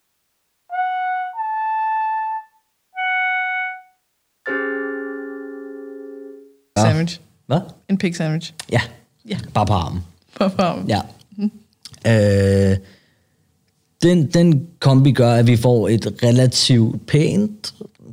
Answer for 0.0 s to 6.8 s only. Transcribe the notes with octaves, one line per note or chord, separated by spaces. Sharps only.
F#5
A5
F#5
C#4 G4 G#4 C5 F6 A6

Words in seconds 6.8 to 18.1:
sandwich. Hvad? En pig sandwich. Ja. Ja. Bare på armen. På farven. Ja. Øh, den, den kombi gør, at vi får et relativt pænt,